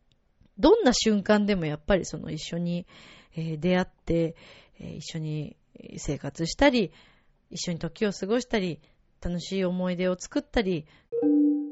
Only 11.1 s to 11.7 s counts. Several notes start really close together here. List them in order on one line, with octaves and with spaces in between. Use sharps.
A#4 B4 D4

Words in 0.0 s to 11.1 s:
どんな瞬間でもやっぱりその一緒に、え、出会って、え、一緒に生活したり、一緒に時を過ごしたり、楽しい思い出を作ったり、